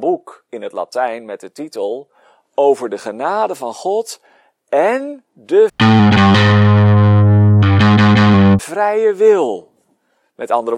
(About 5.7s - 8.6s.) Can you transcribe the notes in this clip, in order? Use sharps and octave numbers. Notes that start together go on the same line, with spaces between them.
A2
G#2
G#2
G2
G#2
G2
G#2
G#2
G#2
G2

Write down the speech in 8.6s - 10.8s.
vrije wil. Met andere